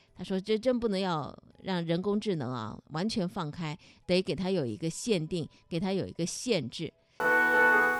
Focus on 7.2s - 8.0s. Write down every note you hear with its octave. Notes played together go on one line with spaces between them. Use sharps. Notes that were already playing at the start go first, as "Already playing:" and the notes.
Already playing: E3 B3 F#4 A4
A4
G#4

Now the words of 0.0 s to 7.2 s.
他说：“这真不能要让人工智能啊完全放开，得给他有一个限定，给他有一个限制。